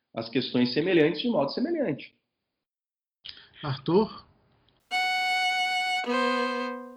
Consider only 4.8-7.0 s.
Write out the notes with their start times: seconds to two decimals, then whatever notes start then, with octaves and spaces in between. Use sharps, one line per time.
4.92 F#5
6.06 B3 C5